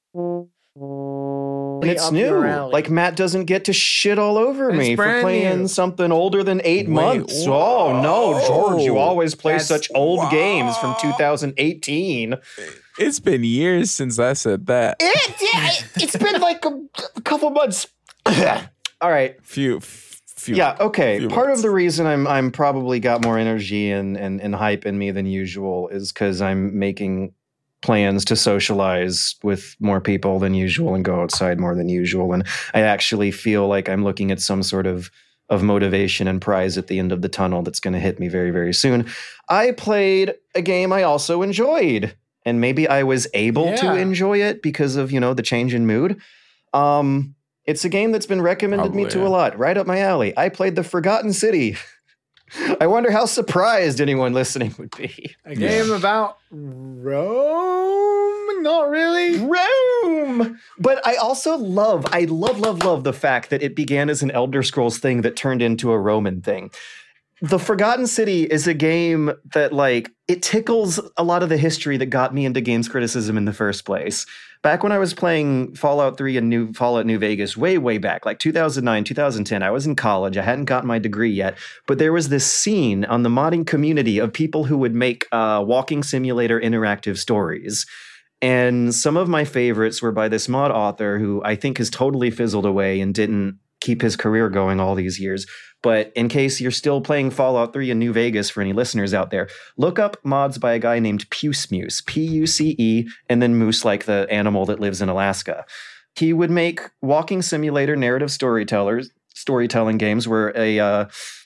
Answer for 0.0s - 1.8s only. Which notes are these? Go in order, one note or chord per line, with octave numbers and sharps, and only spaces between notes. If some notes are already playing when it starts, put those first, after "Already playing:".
F3
C#3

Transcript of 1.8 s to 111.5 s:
and it's up new. your alley. Like Matt doesn't get to shit all over it's me for playing new. something older than eight Wait, months. whoa. Oh no, George! You always play That's- such old wow. games from 2018. it's been years since i said that It, yeah, it's been like a, a couple months. all right. few few Yeah. Okay. few Part of the reason I'm I'm probably got more energy and and, and hype in me than usual is because I'm making plans to socialize with more people than usual and go outside more than usual and I actually feel like I'm looking at some sort of of motivation and prize at the end of the tunnel that's going to hit me very, very soon. I played a game I also enjoyed, and maybe I was able Yeah. to enjoy it because of you know the change in mood. Um, it's a game that's been recommended me to yeah. a lot, right up my alley. I played The Forgotten City. I wonder how surprised anyone listening would be. A game about Rome? Not really. Rome. But I also love, I love, love, love the fact that it began as an Elder Scrolls thing that turned into a Roman thing. The Forgotten City is a game that, like, it tickles a lot of the history that got me into games criticism in the first place. Back when I was playing Fallout 3 and New Fallout New Vegas, way, way back, like 2009, 2010, I was in college. I hadn't gotten my degree yet, but there was this scene on the modding community of people who would make uh, walking simulator interactive stories. And some of my favorites were by this mod author who I think has totally fizzled away and didn't keep his career going all these years. But in case you're still playing Fallout 3 in New Vegas for any listeners out there, look up mods by a guy named Puce Moose, P U C E, and then moose like the animal that lives in Alaska. He would make walking simulator narrative storytellers storytelling games where a uh,